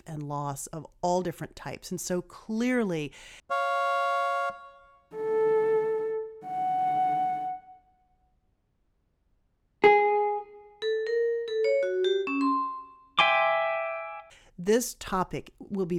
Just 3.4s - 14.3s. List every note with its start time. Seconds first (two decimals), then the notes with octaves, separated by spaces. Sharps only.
3.50 C#5 F5
5.16 A4
6.47 F#5
9.84 G#4
10.82 A4
11.07 A#4
11.48 A4
11.64 C#5
11.83 F#4
12.04 G4
12.27 C#4
12.41 C6
13.19 E5 G5 G#5 C6 D6